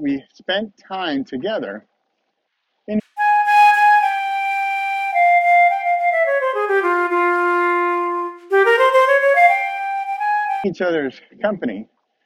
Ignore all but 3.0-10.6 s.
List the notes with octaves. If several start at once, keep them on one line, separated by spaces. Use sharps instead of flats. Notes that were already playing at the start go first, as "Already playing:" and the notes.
G#5
G#5
G#5
G5
F5
F5
G5
F5
F5
E5
C#5
C5
G#4
G4
F4
F4
G4
A#4
C5
C5
C#5
C#5
F5
G5
G5
G#5
G5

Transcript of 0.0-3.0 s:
we spent time together in